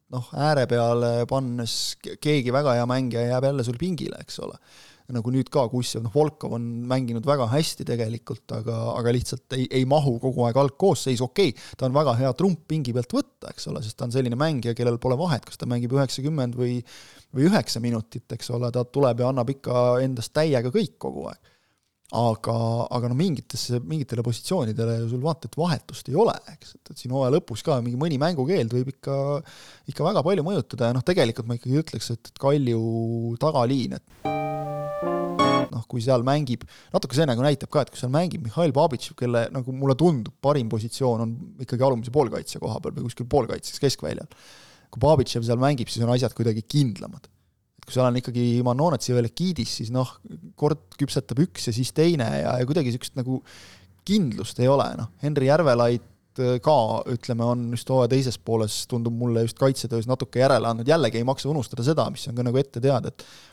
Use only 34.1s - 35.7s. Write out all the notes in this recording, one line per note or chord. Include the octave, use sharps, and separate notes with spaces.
D3 D#5 G5
D5
F3 C#4 F4
C3 D4 G#4 C#6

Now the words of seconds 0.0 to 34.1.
noh, ääre peale pannes keegi väga hea mängija jääb jälle sul pingile, eks ole. nagu nüüd ka Kussjev, noh, Volkov on mänginud väga hästi tegelikult, aga, aga lihtsalt ei, ei mahu kogu aeg algkoosseisu, okei okay,, ta on väga hea trump pingi pealt võtta, eks ole, sest ta on selline mängija, kellel pole vahet, kas ta mängib üheksakümmend või või üheksa minutit, eks ole, ta tuleb ja annab ikka endast täiega kõik kogu aeg aga, aga no mingitesse, mingitele positsioonidele ju sul vaata, et vahetust ei ole, eks, et, et siin hooaja lõpus ka mingi mõni mängukeeld võib ikka, ikka väga palju mõjutada ja noh, tegelikult ma ikkagi ütleks, et, et Kalju tagaliin, et